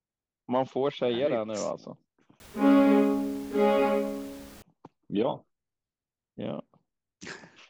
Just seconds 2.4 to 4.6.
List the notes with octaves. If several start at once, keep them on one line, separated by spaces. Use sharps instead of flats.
G#3 C#4 G#4
G#3 C#4 G#4